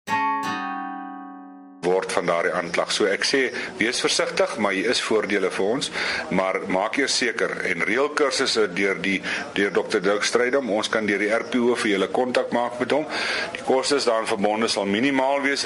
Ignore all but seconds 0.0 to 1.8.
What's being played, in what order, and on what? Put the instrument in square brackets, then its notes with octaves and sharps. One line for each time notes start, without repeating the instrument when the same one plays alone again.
[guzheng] G#3 C#4 C#5 [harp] A5 A#6 C7
[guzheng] G3 D#4 F#4